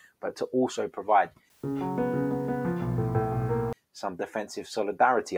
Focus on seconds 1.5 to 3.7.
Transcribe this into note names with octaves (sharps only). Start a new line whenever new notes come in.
C#3
F#3
B3
C#3
B3
B3
F3
B1
A2
A2
B1
A#3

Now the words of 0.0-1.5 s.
but to also provide